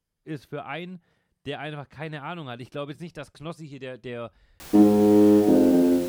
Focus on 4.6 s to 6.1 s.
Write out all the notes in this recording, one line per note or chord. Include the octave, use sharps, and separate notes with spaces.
G#2
F2
F2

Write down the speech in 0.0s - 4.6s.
ist für einen, der einfach keine Ahnung hat. Ich glaube jetzt nicht, dass Knossi hier der, der